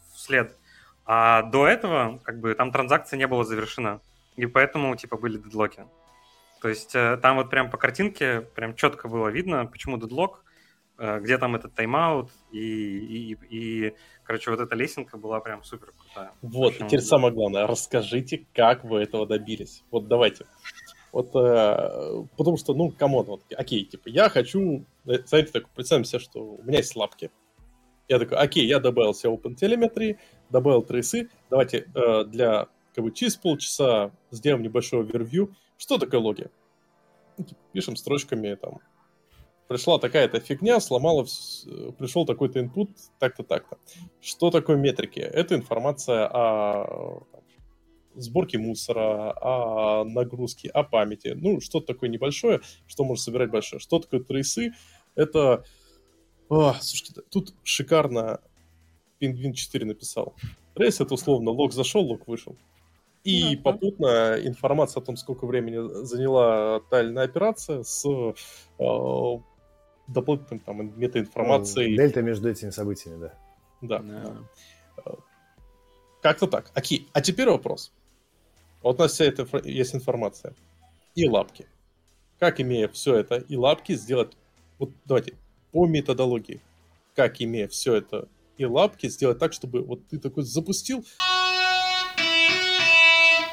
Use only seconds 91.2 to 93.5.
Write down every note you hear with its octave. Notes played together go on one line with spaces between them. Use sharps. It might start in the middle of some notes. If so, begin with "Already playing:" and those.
Already playing: F#4
E4
F#4
E4